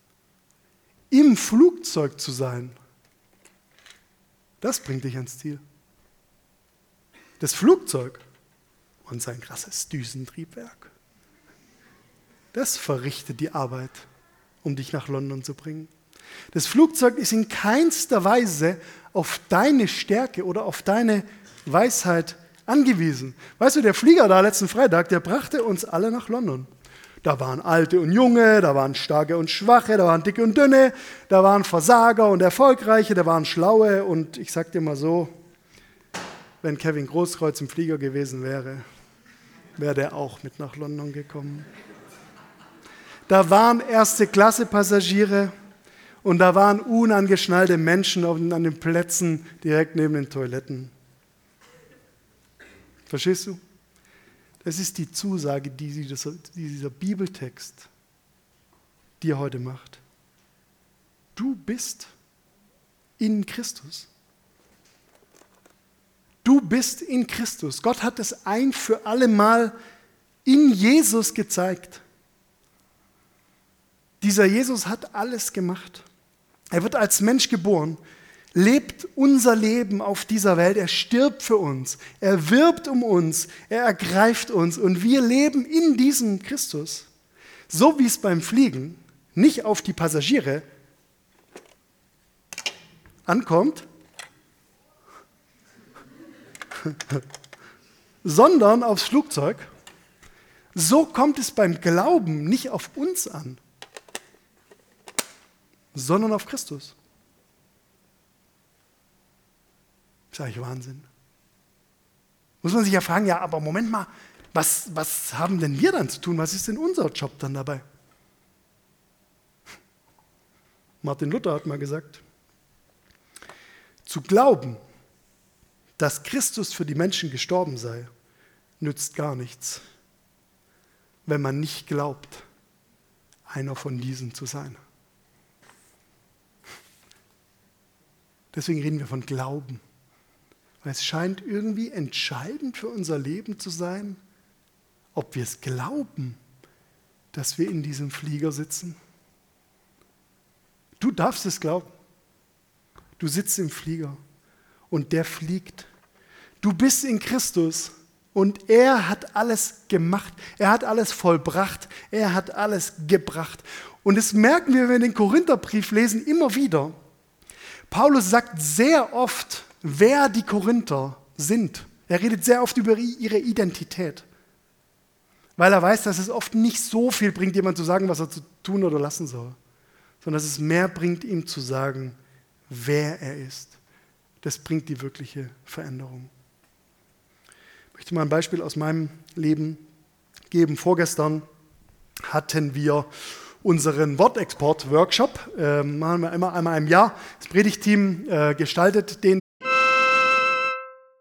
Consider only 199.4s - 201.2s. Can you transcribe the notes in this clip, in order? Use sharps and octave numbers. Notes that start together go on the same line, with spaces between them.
C5 E6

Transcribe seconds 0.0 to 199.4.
Im Flugzeug zu sein, das bringt dich ans Ziel. Das Flugzeug und sein krasses Düsentriebwerk, das verrichtet die Arbeit, um dich nach London zu bringen. Das Flugzeug ist in keinster Weise auf deine Stärke oder auf deine Weisheit angewiesen. Weißt du, der Flieger da letzten Freitag, der brachte uns alle nach London. Da waren Alte und Junge, da waren Starke und Schwache, da waren Dicke und Dünne, da waren Versager und Erfolgreiche, da waren Schlaue und ich sag dir mal so, wenn Kevin Großkreuz im Flieger gewesen wäre, wäre der auch mit nach London gekommen. Da waren erste Klasse Passagiere, und da waren unangeschnallte Menschen an den Plätzen direkt neben den Toiletten. Verstehst du? Das ist die Zusage, die dieser Bibeltext dir heute macht. Du bist in Christus. Du bist in Christus. Gott hat es ein für alle Mal in Jesus gezeigt. Dieser Jesus hat alles gemacht. Er wird als Mensch geboren, lebt unser Leben auf dieser Welt, er stirbt für uns, er wirbt um uns, er ergreift uns und wir leben in diesem Christus. So wie es beim Fliegen nicht auf die Passagiere ankommt, sondern aufs Flugzeug, so kommt es beim Glauben nicht auf uns an sondern auf Christus. Das ist eigentlich Wahnsinn. Muss man sich ja fragen, ja, aber Moment mal, was, was haben denn wir dann zu tun? Was ist denn unser Job dann dabei? Martin Luther hat mal gesagt, zu glauben, dass Christus für die Menschen gestorben sei, nützt gar nichts, wenn man nicht glaubt, einer von diesen zu sein. Deswegen reden wir von Glauben. Weil es scheint irgendwie entscheidend für unser Leben zu sein, ob wir es glauben, dass wir in diesem Flieger sitzen. Du darfst es glauben. Du sitzt im Flieger und der fliegt. Du bist in Christus und er hat alles gemacht. Er hat alles vollbracht. Er hat alles gebracht. Und das merken wir, wenn wir den Korintherbrief lesen, immer wieder. Paulus sagt sehr oft, wer die Korinther sind, Er redet sehr oft über ihre Identität, weil er weiß, dass es oft nicht so viel bringt, jemand zu sagen, was er zu tun oder lassen soll, sondern dass es mehr bringt, ihm zu sagen, wer er ist. Das bringt die wirkliche Veränderung. Ich möchte mal ein Beispiel aus meinem Leben geben. Vorgestern hatten wir unseren Wortexport-Workshop. Äh, machen wir immer einmal im Jahr. Das Predigteam äh, gestaltet den.